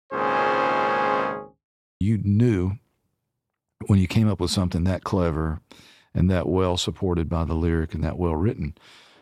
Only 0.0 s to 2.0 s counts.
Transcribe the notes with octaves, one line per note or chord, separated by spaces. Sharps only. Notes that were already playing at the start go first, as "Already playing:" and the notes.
G#1 C#2 A#2 C#4 G#4 C5